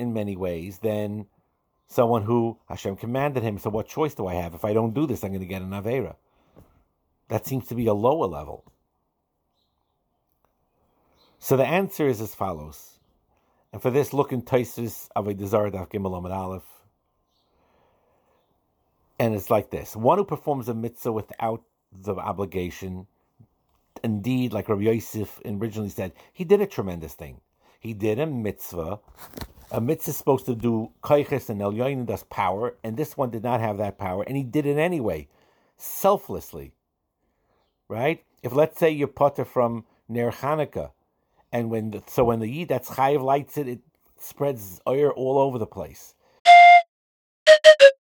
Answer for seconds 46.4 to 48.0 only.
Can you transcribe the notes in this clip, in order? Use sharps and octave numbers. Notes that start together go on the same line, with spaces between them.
F5
D#5
D#5
C#5